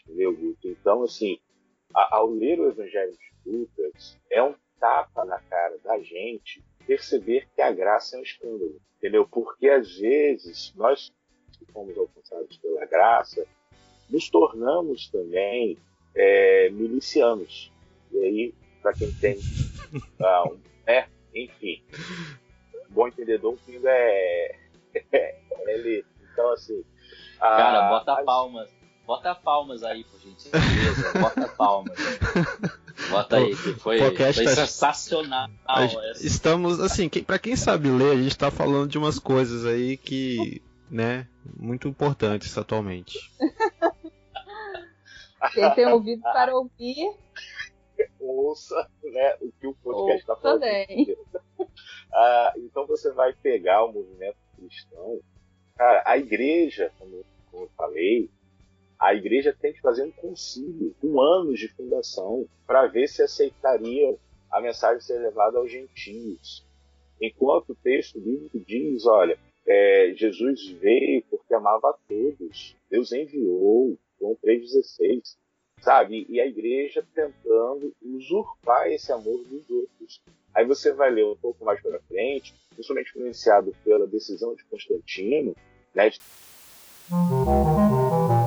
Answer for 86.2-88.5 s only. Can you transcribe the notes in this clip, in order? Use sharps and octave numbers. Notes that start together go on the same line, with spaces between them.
F3
C3
C#2
D#3
G#3
C3
E3
A#2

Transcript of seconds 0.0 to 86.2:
entendeu, Guto? Então, assim, ao ler o Evangelho de Lucas, é um tapa na cara da gente perceber que a graça é um escândalo, entendeu? Porque às vezes nós que fomos alcançados pela graça, nos tornamos também é, milicianos. E aí, para quem tem ah, um, é, enfim, bom entendedor, o pingo é, é, ele. Então, assim. Cara, bota as... palmas. Bota palmas aí, por gentileza. Bota palmas. Bota aí, que foi, foi tá... sensacional. Estamos, assim, quem, para quem sabe ler, a gente está falando de umas coisas aí que, né, muito importantes atualmente. Quem tem ouvido para ouvir, ouça né, o que o podcast está falando. Também. ah, então você vai pegar o movimento cristão. Cara, a igreja, como, como eu falei, a igreja tem que fazer um concílio com anos de fundação para ver se aceitariam a mensagem ser levada aos gentios. Enquanto o texto bíblico diz, olha, é, Jesus veio porque amava a todos, Deus enviou, João 3,16 sabe? E a igreja tentando usurpar esse amor dos outros. Aí você vai ler um pouco mais para frente, principalmente influenciado pela decisão de Constantino, né, de